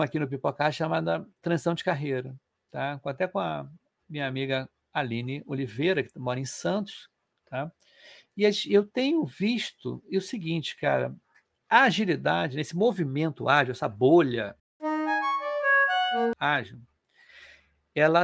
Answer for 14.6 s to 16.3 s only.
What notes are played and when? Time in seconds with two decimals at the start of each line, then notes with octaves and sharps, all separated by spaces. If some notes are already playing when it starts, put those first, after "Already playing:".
14.82 D#4
15.06 G#5
15.22 C#6
15.41 D5
15.62 C#5
15.89 F#5
16.14 A#3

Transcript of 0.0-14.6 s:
aqui no Pipocá chamado Transição de Carreira, tá? Até com a minha amiga Aline Oliveira, que mora em Santos, tá? E eu tenho visto o seguinte, cara, a agilidade, esse movimento ágil, essa bolha